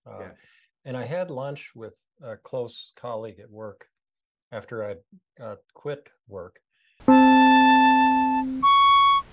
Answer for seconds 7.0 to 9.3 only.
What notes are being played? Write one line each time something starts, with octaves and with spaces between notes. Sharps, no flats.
C4 A5
C#6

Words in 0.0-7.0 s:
Uh, yeah. And I had lunch with a close colleague at work after I uh, quit work,